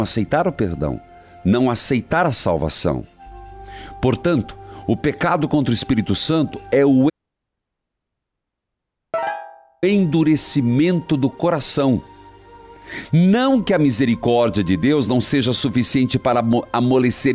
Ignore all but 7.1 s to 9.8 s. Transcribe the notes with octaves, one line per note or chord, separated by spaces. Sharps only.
E5 G5 G#5 A#5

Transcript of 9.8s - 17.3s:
endurecimento do coração. Não que a misericórdia de Deus não seja suficiente para amolecer